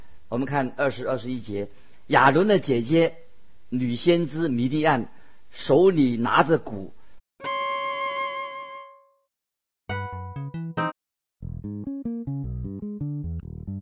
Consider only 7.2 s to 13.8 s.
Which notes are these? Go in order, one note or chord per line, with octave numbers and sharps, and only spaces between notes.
C#5 C6
G2 B4 F#5
F#2
C#3
E3
E3 C4 D#4
E1
G#2
C#4
A#3
C#3
B1
G2
G#3
D3
E2
D#1
G2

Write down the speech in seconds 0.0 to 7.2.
我们看二十二十一节，亚伦的姐姐女先知米利安手里拿着鼓，